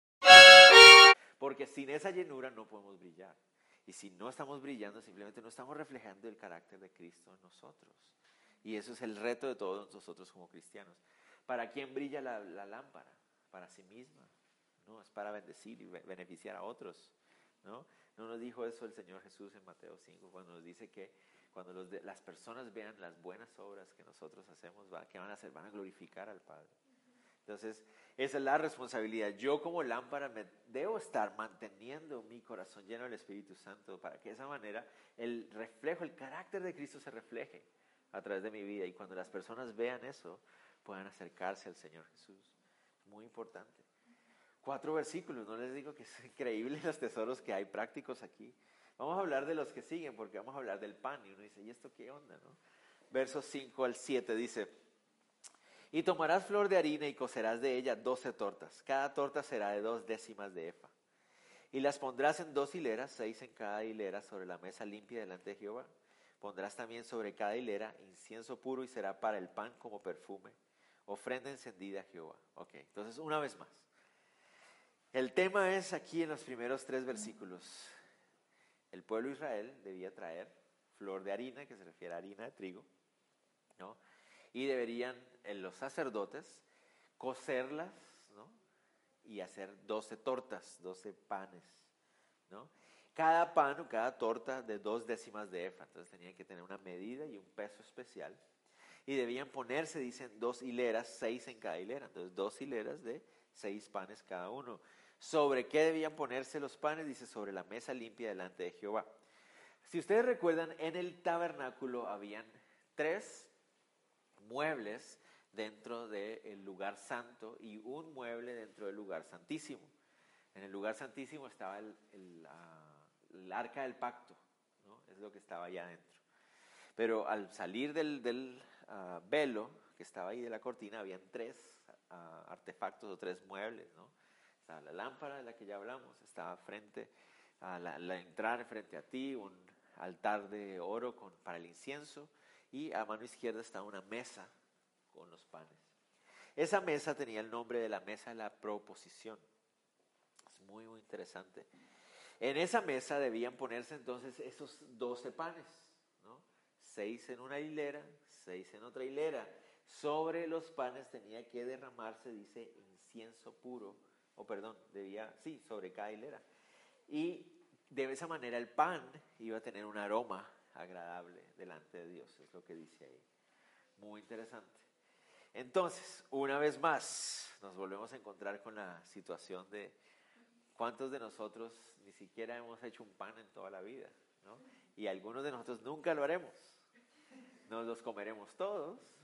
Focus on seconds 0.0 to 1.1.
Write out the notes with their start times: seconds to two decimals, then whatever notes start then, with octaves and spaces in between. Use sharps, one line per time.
0.25 C#5 F#5 E6 F6 G#6
0.72 G4 A#4 C#6 F6 A#6 D7